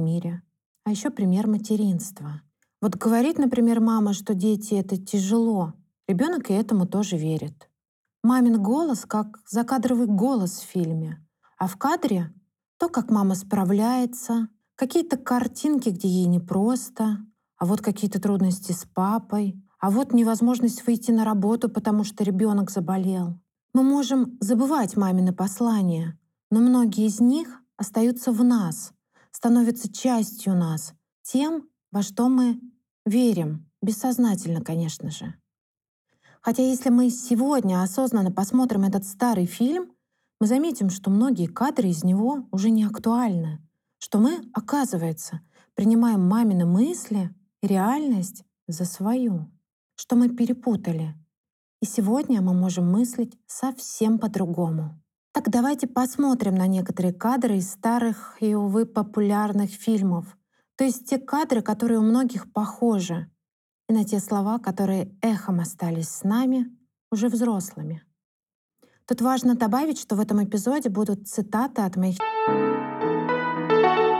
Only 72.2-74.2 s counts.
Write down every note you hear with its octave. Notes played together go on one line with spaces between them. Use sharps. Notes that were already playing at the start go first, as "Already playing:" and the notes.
Already playing: A4 A5
C#3 G#3 B3 D#4
E3 B3 D#4 A4 A5
B4 B5
E3 B3 D#4
A4 A5
F#4 F#5
A4 A5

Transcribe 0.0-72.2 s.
мире. А еще пример материнства. Вот говорит, например, мама, что дети— это тяжело. Ребенок и этому тоже верит. Мамин голос как закадровый голос в фильме, а в кадре то, как мама справляется, какие-то картинки, где ей непросто, а вот какие-то трудности с папой, а вот невозможность выйти на работу, потому что ребенок заболел. Мы можем забывать мамины послания, но многие из них остаются в нас, становятся частью нас, тем, во что мы верим, бессознательно, конечно же. Хотя если мы сегодня осознанно посмотрим этот старый фильм, мы заметим, что многие кадры из него уже не актуальны, что мы, оказывается, принимаем мамины мысли и реальность за свою, что мы перепутали. И сегодня мы можем мыслить совсем по-другому. Так давайте посмотрим на некоторые кадры из старых и, увы, популярных фильмов. То есть те кадры, которые у многих похожи, и на те слова, которые эхом остались с нами, уже взрослыми. Тут важно добавить, что в этом эпизоде будут цитаты от моих